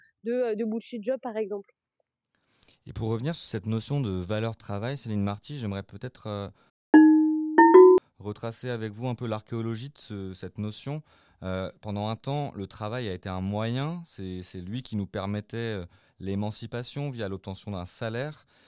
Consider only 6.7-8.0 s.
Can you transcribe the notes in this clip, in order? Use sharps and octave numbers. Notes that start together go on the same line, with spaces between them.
D#4
E4
F#4